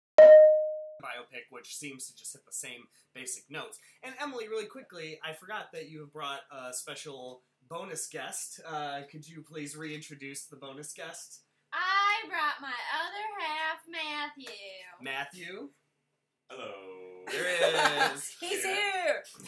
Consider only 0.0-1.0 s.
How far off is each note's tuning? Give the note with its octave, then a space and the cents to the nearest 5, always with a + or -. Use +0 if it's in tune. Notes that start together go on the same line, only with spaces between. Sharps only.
D#5 -15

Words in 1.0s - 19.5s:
biopic, which seems to just hit the same basic notes. And Emily, really quickly, I forgot that you have brought a special bonus guest. Uh, could you please reintroduce the bonus guest? I brought my other half, Matthew. Matthew. Hello. There is. He's here.